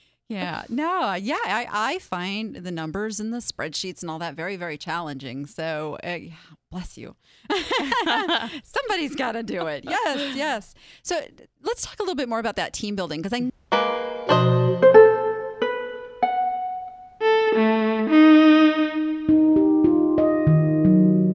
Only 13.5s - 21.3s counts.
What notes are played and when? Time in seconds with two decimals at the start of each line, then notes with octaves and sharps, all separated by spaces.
13.72 G#3 A#3 B4
14.29 B2 F3 D4 C5 D#5
14.82 C5
14.94 A4
15.62 B4
16.23 F#5
17.22 A4
17.55 A3
18.10 D#4
19.29 D#4
19.56 G4
19.84 F4
20.18 D#5
20.47 D#3
20.85 F#3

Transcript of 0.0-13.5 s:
yeah, no, yeah, I, I find the numbers and the spreadsheets and all that very, very challenging. So, uh, bless you. Somebody's got to do it. Yes, yes. So let's talk a little bit more about that team building because I mm-hmm.